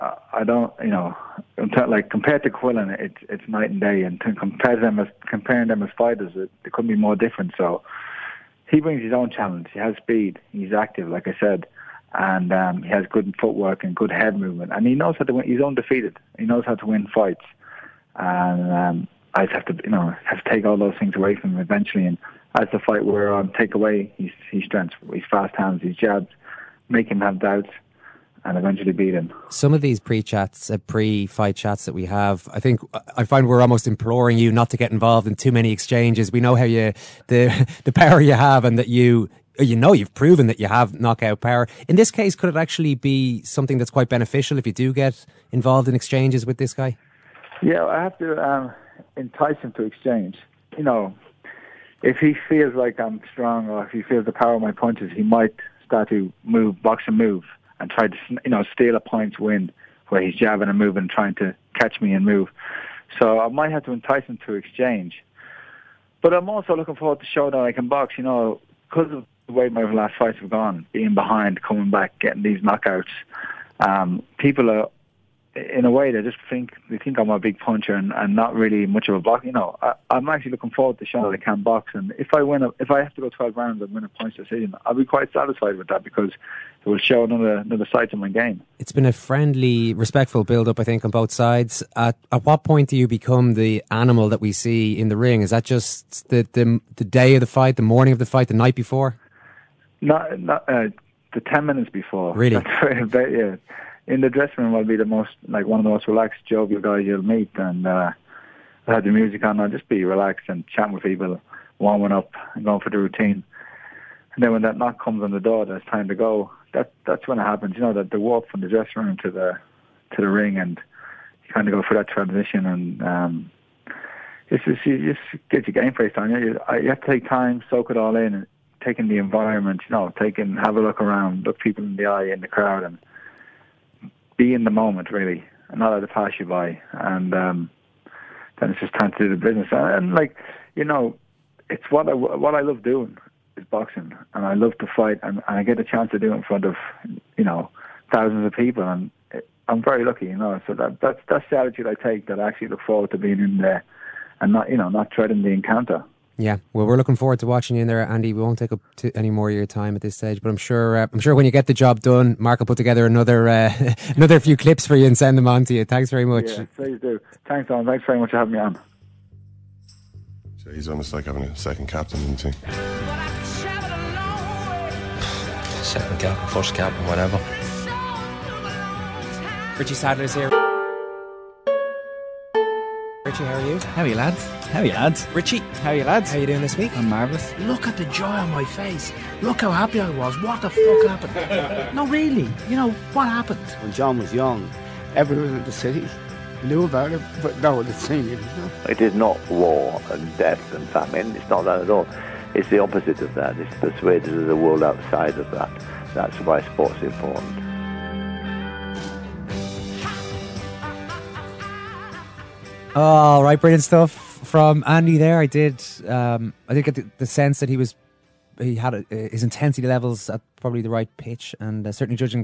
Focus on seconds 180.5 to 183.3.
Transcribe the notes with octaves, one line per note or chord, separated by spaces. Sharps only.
G4 A4 A#4 D5
C#5
A4